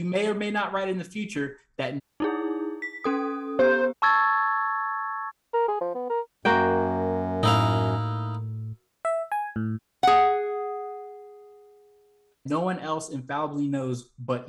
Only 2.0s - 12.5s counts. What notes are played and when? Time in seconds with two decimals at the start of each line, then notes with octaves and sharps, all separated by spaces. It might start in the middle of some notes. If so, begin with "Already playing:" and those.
2.20 D#4 E4 G#4
2.82 B6
3.04 C#4 A4 D#6
3.59 B3 G4 C5
4.02 A5 C#6 E6 G#6 A6
5.54 A#4
5.68 G#4
5.81 F3
5.95 B3
6.10 A#4
6.45 F#2 A#3 F#4 G5
7.43 A2 D#4 E4 F5
9.05 E5
9.32 G#5
9.56 A2
10.03 G#4 F#5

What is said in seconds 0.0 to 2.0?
may or may not write in the future that